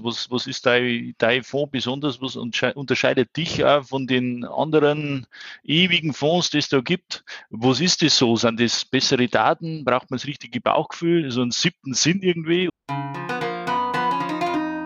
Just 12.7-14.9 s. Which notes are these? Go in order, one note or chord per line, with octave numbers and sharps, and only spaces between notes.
C#3
F3
B3
F3 A#3
F#2 B3
F3 B3
C#4
F3
D#4
F4
F2
D#4